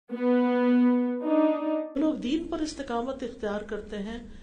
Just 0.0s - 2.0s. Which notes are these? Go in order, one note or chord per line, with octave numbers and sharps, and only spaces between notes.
B3
D4 D#4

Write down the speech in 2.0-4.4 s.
لوگ دین پر استقامت اختیار کرتے ہیں